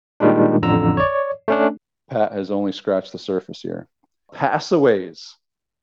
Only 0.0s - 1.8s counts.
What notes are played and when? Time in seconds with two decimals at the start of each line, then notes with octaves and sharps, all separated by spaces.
0.20 A#2 D#3 G3 G#3 D4
0.62 A1 F2 D3 A#5 E6
0.97 C#5 D5
1.48 A3 C#4 D4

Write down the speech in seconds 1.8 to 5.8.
pat has only scratched the surface here. Passaways.